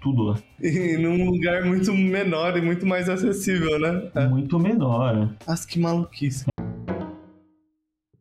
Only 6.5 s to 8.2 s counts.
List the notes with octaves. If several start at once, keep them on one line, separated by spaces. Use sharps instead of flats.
A#1 A2
F#2 F3 G3 E4 B4 G#5
D#4